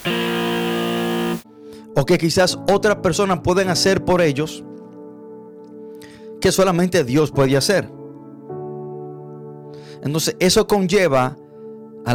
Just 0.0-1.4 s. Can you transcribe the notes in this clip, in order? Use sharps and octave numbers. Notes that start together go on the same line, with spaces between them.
F3 A#3